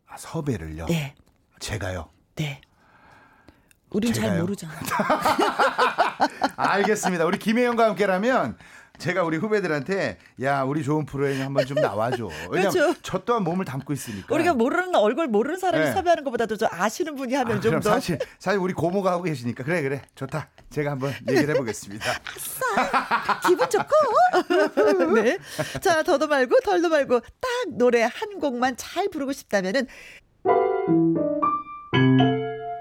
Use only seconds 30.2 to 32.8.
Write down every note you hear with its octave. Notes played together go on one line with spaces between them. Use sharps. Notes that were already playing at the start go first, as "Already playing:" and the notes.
F#4 G4 A4 B4 F5 B5
E3
D4 D#4
D6
C3 C4 B5 G#6 C#7 F#7
A4 F5 F#7